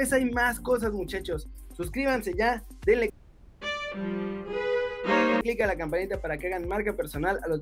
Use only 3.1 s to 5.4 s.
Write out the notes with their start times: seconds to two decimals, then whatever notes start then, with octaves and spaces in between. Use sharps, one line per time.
3.62 D5
3.95 F3 G3
4.48 G#4 B4
5.04 G3 A#3 D#4 C5 C#5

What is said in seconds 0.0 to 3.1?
vez hay más cosas muchachos. Suscríbanse ya, denle